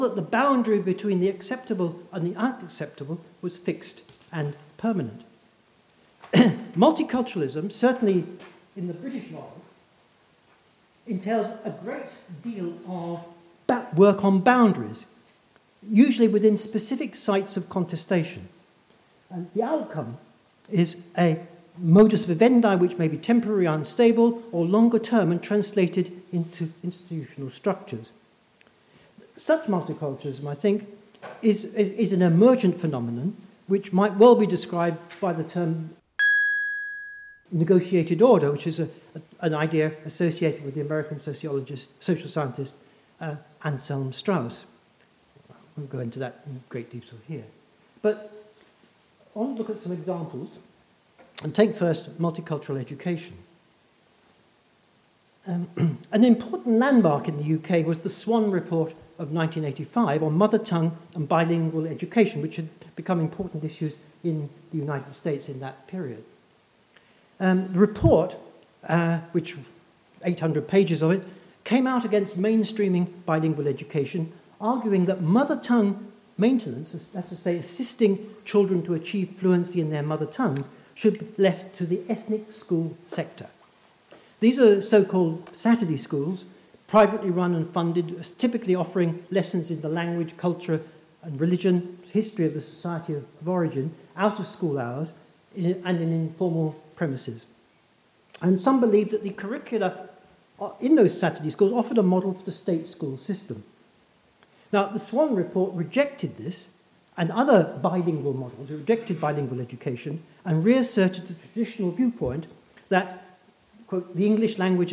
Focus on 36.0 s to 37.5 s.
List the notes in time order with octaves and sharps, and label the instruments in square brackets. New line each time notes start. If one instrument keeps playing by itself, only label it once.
[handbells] G#6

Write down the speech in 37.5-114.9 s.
negotiated order, which is a, a, an idea associated with the American sociologist, social scientist uh, Anselm Strauss. Won't go into that in great detail here. But I want to look at some examples and take first multicultural education. Um, an important landmark in the UK was the Swann Report of 1985 on mother tongue and bilingual education, which had become important issues in the United States in that period. Um, the report, uh, which 800 pages of it, came out against mainstreaming bilingual education, arguing that mother tongue maintenance, that's to say, assisting children to achieve fluency in their mother tongue, should be left to the ethnic school sector. These are so called Saturday schools, privately run and funded, typically offering lessons in the language, culture, and religion, history of the society of origin, out of school hours and in informal premises. And some believe that the curricula uh, in those Saturday schools offered a model for the state school system. Now, the Swann report rejected this and other bilingual models, rejected bilingual education, and reasserted the traditional viewpoint that, quote, the English language